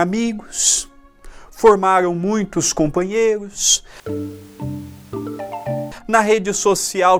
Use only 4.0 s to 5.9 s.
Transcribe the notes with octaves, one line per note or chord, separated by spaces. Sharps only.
G2 G3 D4 A4
F2 C3 G3 D4
A2 A3 D4 G4
A4
D5 G5
F5 A5
C3 A3 D4 D5 G5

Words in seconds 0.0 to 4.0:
amigos, formaram muitos companheiros.